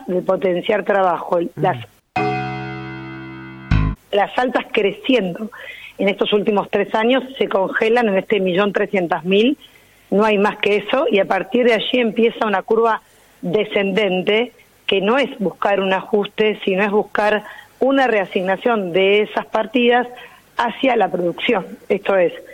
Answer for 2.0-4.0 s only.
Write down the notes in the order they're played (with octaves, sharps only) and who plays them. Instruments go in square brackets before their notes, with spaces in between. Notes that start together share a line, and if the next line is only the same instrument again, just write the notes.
[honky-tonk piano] C2 D#7 [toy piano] G#4 F#5
[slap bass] G#1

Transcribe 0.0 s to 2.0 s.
de potenciar trabajo. Las,